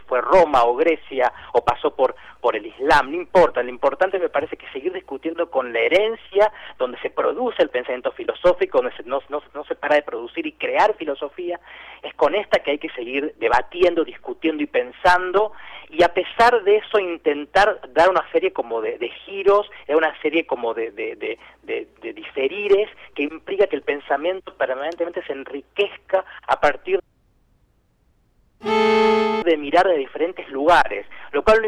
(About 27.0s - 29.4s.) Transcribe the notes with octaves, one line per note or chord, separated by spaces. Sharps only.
A3 G#4 A4